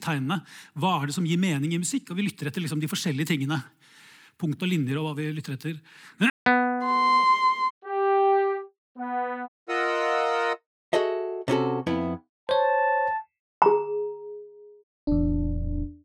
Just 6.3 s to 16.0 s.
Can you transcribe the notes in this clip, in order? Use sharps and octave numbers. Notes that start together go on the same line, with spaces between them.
B3
C6
G4
B3
F4 A#4 D#5 F#5 D#6 E6
F#4 G#4 A4 D#5 E5
C3 C#4 F#4 A4
F2 B3 E4
C5 C#5 A5
G#4 A#5
D1 E2 D4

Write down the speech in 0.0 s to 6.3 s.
tegnene. Hva er det som gir mening i musikk? Og vi lytter etter liksom de forskjellige tingene. Punkt og linjer og hva vi lytter etter.